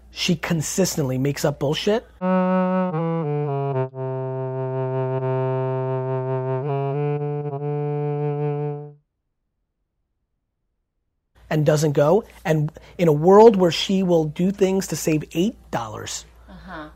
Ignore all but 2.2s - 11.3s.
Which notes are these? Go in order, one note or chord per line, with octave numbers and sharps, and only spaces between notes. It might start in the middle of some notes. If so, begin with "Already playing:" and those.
Already playing: F#3
D#3
E3
D3
C#3
C3
C3
C3
D3
C#3
D3
D3
D3
C#3
D3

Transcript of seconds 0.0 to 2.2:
She consistently makes up bullshit